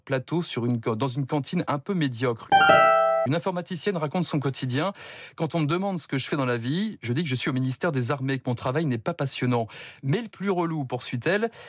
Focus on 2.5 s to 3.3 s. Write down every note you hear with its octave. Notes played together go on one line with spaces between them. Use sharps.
G5
F6
E5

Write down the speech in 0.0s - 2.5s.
plateau sur une, dans une cantine un peu médiocre.